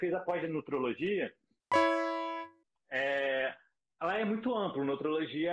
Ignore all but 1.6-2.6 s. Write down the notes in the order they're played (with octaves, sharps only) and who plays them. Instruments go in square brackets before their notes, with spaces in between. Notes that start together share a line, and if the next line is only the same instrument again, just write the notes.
[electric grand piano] E4 C#5 B5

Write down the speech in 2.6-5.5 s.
é, ela é muito ampla. Nutrologia